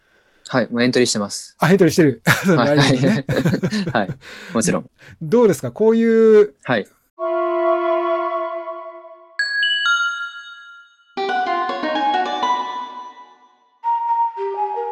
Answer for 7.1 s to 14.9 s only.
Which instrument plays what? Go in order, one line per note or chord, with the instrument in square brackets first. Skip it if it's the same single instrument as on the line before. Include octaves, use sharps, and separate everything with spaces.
[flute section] F4 E5 B5 C#6
[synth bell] G#6
F#7
F6
[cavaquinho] G4
F#5
F4
C#5
D#4
G#5
F#4
D5
B5
[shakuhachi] A#5
A#5
G4
G#5
A#4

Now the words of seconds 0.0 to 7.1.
はい。もうエントリーしてます。あ、エントリーしてる。はい。はい。もちろん。どうですか？こういうはい。